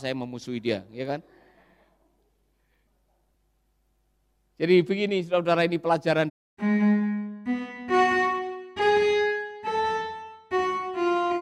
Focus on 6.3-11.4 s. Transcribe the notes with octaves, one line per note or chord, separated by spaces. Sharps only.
G#3
B3
F#4
G#4
A4
F#4
F4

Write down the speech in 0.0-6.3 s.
saya memusuhi dia, ya kan? Jadi begini saudara ini pelajaran